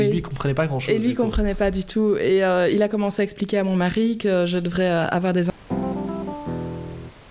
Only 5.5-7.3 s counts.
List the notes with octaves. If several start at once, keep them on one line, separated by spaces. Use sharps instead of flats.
C2 C3 F3 B3
C4
D4
E4
D4
E2 B2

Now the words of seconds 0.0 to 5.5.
Et lui, il comprenait pas grand-chose. Et lui, il comprenait pas du tout. Et euh, il a commencé à expliquer à mon mari que je devrais avoir des